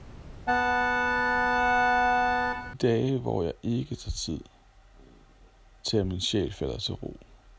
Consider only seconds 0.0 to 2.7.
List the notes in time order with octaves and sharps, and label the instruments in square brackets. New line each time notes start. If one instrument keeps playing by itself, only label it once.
[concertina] B3 F#5 A5